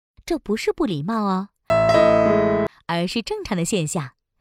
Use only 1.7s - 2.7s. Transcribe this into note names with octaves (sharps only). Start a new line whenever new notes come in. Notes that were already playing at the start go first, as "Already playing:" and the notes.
Already playing: A1 E5
E5
A2 D#5
G#3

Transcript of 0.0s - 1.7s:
这不是不礼貌哦，